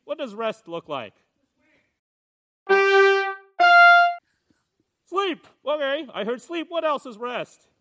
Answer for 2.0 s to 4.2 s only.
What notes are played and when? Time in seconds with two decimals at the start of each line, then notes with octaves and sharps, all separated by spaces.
2.69 G4
3.61 F5